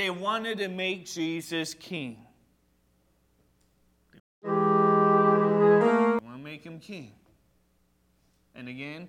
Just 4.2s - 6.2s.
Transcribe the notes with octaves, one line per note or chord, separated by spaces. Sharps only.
E3 G#3 G4
G#4
A3 A#3